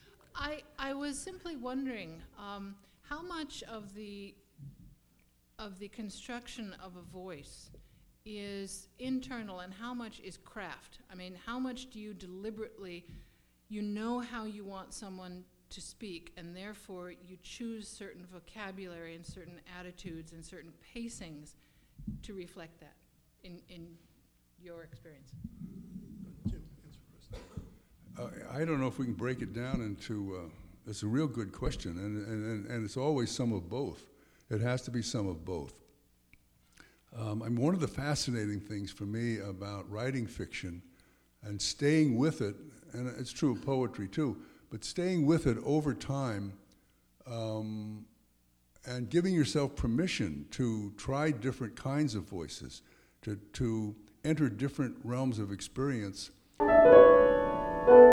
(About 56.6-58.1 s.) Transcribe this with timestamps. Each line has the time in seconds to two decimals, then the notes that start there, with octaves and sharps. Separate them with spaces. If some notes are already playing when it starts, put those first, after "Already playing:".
Already playing: D4 G#4 D5
56.68 E5
56.85 B4
56.92 C#5
57.87 B3 E4 A4 B4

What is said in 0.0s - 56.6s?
I, I was simply wondering um, how much of the, of the construction of a voice is internal and how much is craft? I mean, how much do you deliberately, you know how you want someone to speak, and therefore you choose certain vocabulary and certain attitudes and certain pacings to reflect that in, in your experience? Uh, I don't know if we can break it down into, uh, it's a real good question, and, and, and it's always some of both. It has to be some of both. Um, mean, one of the fascinating things for me about writing fiction and staying with it, and it's true of poetry too, but staying with it over time um, and giving yourself permission to try different kinds of voices, to, to enter different realms of experience,